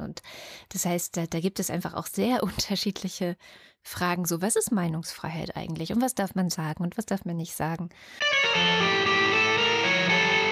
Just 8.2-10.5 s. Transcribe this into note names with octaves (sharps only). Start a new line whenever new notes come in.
D5
C#5
A#4
F3 A4
A2 G4
A2 G4
A2 A4
A2 A#4
F3 C#5
G3 A4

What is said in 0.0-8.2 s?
Und das heißt, da, da gibt es einfach auch sehr unterschiedliche Fragen. So, was ist Meinungsfreiheit eigentlich? Und was darf man sagen und was darf man nicht sagen?